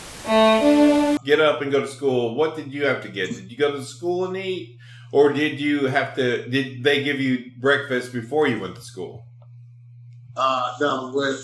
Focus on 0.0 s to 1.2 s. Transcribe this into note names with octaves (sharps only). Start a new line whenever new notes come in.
A3
D4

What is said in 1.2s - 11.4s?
get up and go to school, what did you have to get? Did you go to school and eat? Or did you have to did they give you breakfast before you went to school? Uh, no, when